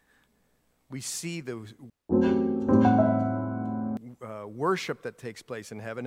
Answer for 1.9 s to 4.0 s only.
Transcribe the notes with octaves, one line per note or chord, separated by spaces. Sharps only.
F#2 F#3 A3 C4
G4
A2 G3 C4 G4
F#5
E5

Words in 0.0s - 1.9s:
we see the